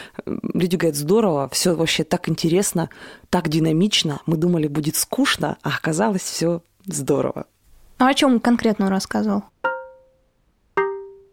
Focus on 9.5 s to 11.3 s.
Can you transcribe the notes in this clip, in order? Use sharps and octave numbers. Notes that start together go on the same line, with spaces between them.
C5 A#5 F6
G4 A#5 D#6 G6 A#6 C7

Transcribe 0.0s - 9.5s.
Люди говорят, здорово, все вообще так интересно, так динамично. Мы думали, будет скучно, а оказалось все здорово. А о чем конкретно он рассказывал?